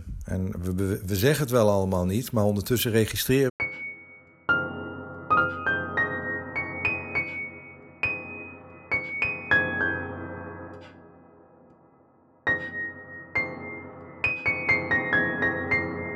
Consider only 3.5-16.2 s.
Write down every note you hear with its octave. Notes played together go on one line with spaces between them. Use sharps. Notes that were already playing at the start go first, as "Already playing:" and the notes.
C#7
F6
D#6
F6
G6
A#6
C#7
D#7
C#7
D#7
C#7
D#7
G#6
G6
A#6
C7
D#7
C#7
C7
A#6
G#6
A#6
C7